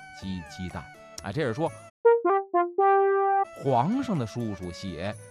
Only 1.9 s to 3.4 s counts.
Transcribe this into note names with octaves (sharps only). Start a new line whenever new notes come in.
A#4
F4
G4
F4
G4